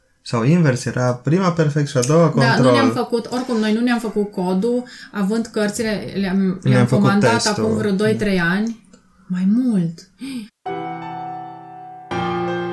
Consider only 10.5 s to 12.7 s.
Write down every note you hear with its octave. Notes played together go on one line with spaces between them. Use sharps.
C3 E3 F#5
A5
A#2 F3 G5
C5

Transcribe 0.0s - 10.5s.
Sau invers, era prima perfect și a doua control. Da, nu ne-am făcut, oricum noi nu ne-am făcut codul, având cărțile, le-am, le-am Ne-am făcut comandat testul. acum vreo 2-3 ani. Mai mult.